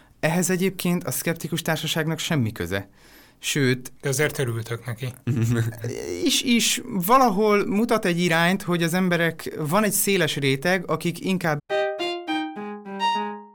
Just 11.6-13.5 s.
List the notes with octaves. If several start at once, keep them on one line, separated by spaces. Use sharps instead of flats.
G4 D#5
F4 F5
D#4 G5
G#3
G3
A#5
G#3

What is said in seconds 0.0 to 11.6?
Ehhez egyébként a szkeptikus társaságnak semmi köze. Sőt... De azért örültök neki. is, is valahol mutat egy irányt, hogy az emberek, van egy széles réteg, akik inkább